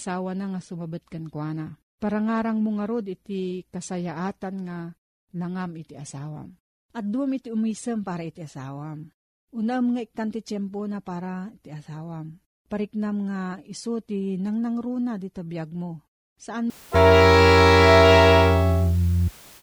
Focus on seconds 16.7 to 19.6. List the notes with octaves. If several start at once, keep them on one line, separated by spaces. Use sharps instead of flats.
F2 C#4 E4 G4 A#4 E5